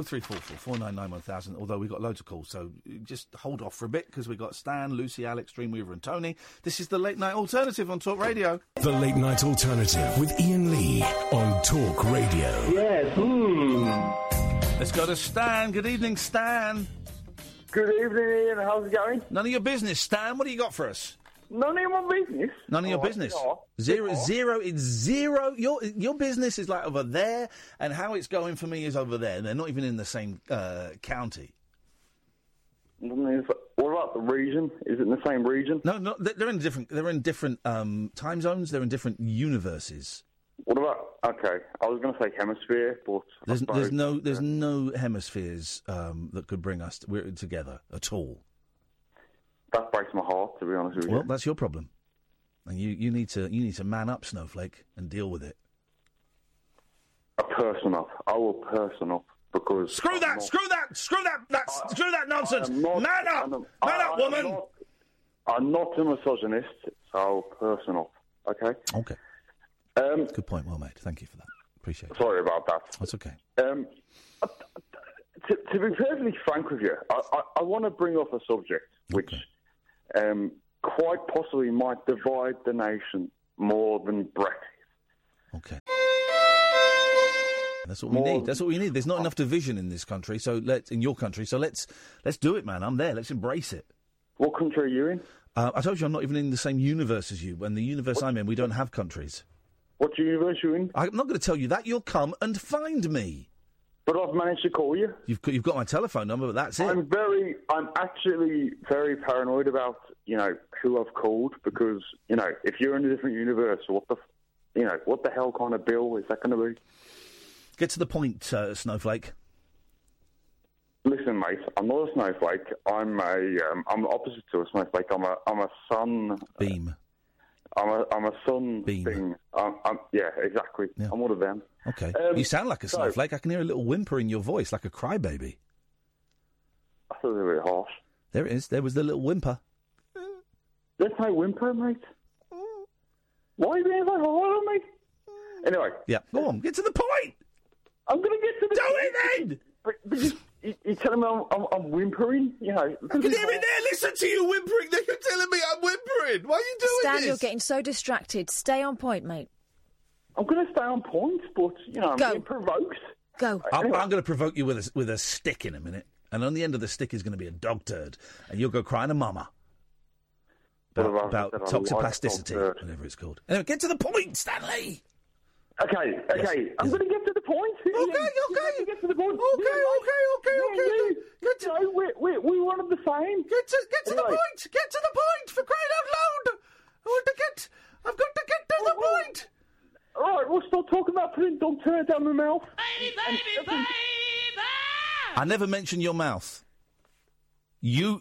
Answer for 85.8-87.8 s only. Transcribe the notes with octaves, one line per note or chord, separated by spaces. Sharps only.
C5
E5
C5
C5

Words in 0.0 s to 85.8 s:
three four four four nine nine one thousand. Although we got loads of calls, so just hold off for a bit because we got Stan, Lucy, Alex, Dreamweaver, and Tony. This is the late night alternative on Talk Radio. The Late Night Alternative with Iain Lee on Talk Radio. Yes. Let's go to Stan. Good evening, Stan. Good evening, Iain. How's it going? None of your business, Stan. What do you got for us? None of my business. None of your business. Zero, zero. It's zero. Your your business is like over there, and how it's going for me is over there. And they're not even in the same uh, county. What about the region? Is it in the same region? No, no, they're they're in different. They're in different um, time zones. They're in different universes. What about? Okay, I was going to say hemisphere, but There's, suppose- there's no there's no hemispheres um, that could bring us we're together at all. that breaks my heart. To be honest with you. Well, that's your problem, and you, you need to you need to man up, Snowflake, and deal with it. a person up. I will person up because Screw that! not- Screw that! Screw that! That's screw that nonsense! Not- man up! I'm- man I- up, I'm woman! not- I'm not a misogynist, so I'll person up. Okay. Okay. Um, Good point. Well made. Thank you for that. Appreciate it. sorry about that. That's okay. Um, to, to be perfectly frank with you, I, I, I want to bring up a subject which um, quite possibly might divide the nation more than Brexit. Okay,